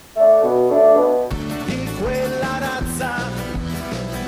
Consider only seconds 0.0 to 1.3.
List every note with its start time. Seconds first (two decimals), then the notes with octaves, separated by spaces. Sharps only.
0.16 A3 D4
0.42 B2
0.69 A3 D4
0.95 B2